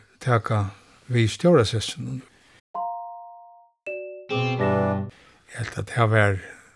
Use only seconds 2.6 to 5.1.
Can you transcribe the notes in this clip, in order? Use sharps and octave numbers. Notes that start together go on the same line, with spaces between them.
F5 A#5 C6
F#4 D5 E7
B2 C4 G#4 D6
G2 E3 D4 G4 A#6 E7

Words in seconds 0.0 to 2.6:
teka vi stjåra sessen.